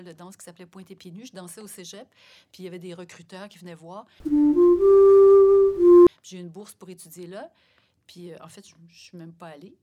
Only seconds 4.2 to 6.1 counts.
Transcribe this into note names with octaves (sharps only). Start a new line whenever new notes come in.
D#4
D4
F4
G4
F4